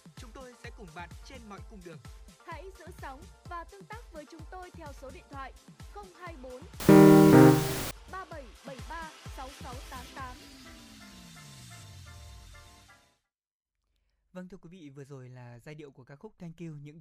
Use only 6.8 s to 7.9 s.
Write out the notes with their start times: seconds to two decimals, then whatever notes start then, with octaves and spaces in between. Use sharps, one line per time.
6.88 D#3 G3
7.33 C3 D#3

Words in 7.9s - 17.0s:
3773 6688. Vâng thưa quý vị, vừa rồi là giai điệu của ca khúc Thank You những